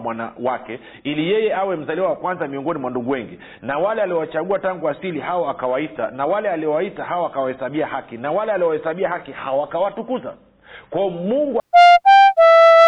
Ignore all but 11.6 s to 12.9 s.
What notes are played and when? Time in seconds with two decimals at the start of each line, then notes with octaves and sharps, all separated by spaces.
11.74 F5
12.05 G5
12.37 E5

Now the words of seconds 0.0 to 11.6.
mwanawake ili yeye awe mzaliwa wa kwanza miongoni mwa ndugu wengi. Na wale aliowachagua tangu asili hao akawaita na wale aliowaita hao akawahesabia haki na wale aliowahesabia haki hao akawatukuza. Kwao mungu